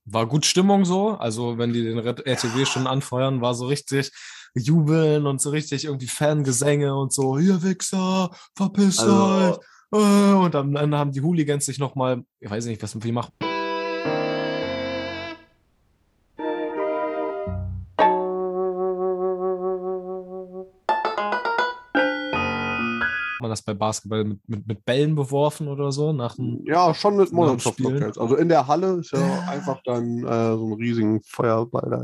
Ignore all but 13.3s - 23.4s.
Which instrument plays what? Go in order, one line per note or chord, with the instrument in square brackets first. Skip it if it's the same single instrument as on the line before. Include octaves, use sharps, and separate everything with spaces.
[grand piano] G3 [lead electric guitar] E4 [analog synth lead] B4
[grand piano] D#3 A#3 D4 [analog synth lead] C4
[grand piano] F#1
[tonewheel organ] D#4 A#4 [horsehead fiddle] F4 A5
[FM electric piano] G4 B5 [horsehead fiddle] D#5 F5
[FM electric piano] B1 F#2
[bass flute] F#3 [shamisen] D#4 C#5 A5
[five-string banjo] A5
A4
G#3
B4
A#4
B4
[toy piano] D4 C5 A5 [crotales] F6 F#6 B6
[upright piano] F#1 [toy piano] A5 [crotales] D#6 D#7
[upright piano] A#2
F6 F#6 G#6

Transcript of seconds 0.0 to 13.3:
War gut Stimmung so. Also, wenn die den Red- RTW schon anfeuern, war so richtig jubeln und so richtig irgendwie Fangesänge und so, hier Wichser, verpisst Also- euch. Äh, Und dann, dann haben die Hooligans sich nochmal, ich weiß nicht, was, wie macht